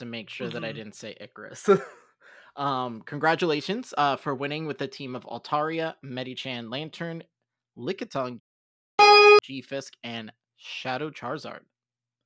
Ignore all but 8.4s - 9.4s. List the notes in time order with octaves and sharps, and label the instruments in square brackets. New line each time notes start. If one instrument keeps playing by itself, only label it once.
[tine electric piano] G#4 [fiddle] G#5